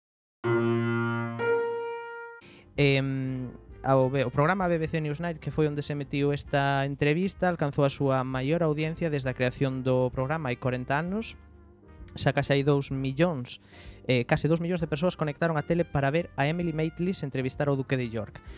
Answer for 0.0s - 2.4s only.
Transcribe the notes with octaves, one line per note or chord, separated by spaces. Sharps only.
A#2
A#4